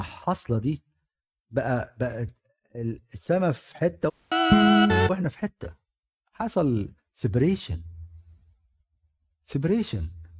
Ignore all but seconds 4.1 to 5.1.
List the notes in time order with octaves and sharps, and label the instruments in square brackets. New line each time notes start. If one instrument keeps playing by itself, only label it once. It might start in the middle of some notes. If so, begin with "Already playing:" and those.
[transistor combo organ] E4 F#5
[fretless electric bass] G#3
[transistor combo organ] F#2 A4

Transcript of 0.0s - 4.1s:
حاصلة دي. بقى بقت السماء في حتة